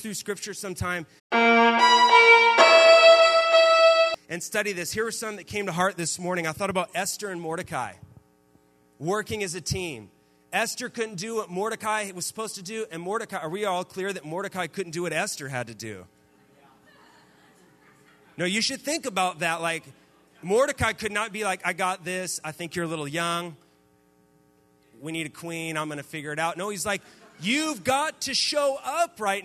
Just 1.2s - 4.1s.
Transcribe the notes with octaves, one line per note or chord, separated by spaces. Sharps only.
A#3
B5
A#4
E5
E5
E5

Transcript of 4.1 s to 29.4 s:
and study this. Here are some that came to heart this morning. I thought about Esther and Mordecai working as a team. Esther couldn't do what Mordecai was supposed to do, and Mordecai, are we all clear that Mordecai couldn't do what Esther had to do? No, you should think about that. Like, Mordecai could not be like, I got this, I think you're a little young we need a queen, I'm going to figure it out. No, he's like, you've got to show up right